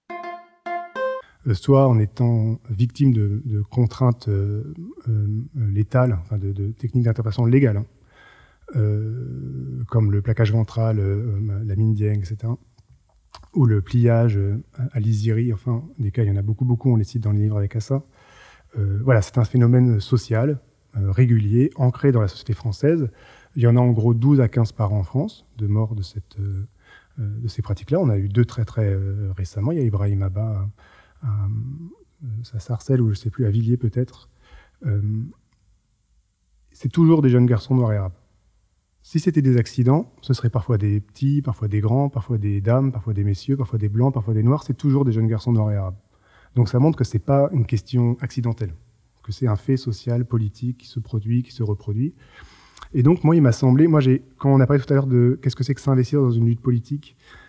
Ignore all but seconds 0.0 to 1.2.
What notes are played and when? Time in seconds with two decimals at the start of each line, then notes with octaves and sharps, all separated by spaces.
0.10 F4
0.23 F4
0.66 F4
0.95 C5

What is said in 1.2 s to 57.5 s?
soit en étant victimes de, contraintes euh, létales, enfin de, techniques d'interprétation légales, hein, euh, comme le plaquage ventral, euh, la mine dieng, etc. Ou le pliage euh, à l'isiri, enfin, des cas, il y en a beaucoup, beaucoup, on les cite dans les livres avec Assa. voilà, c'est un phénomène social, régulier, ancré dans la société française. Il y en a en gros 12 à 15 par an en France, de morts de, cette, de ces pratiques-là. On a eu deux très très récemment. Il y a Ibrahim Abba à, à, à Sarcelles, ou je sais plus, à Villiers peut-être. c'est toujours des jeunes garçons noirs et arabes. Si c'était des accidents, ce serait parfois des petits, parfois des grands, parfois des dames, parfois des messieurs, parfois des blancs, parfois des noirs. C'est toujours des jeunes garçons noirs et arabes. Donc ça montre que c'est pas une question accidentelle, que c'est un fait social, politique qui se produit, qui se reproduit. Et donc moi, il m'a semblé, moi j'ai, quand on a parlé tout à l'heure de qu'est-ce que c'est que s'investir dans une lutte politique,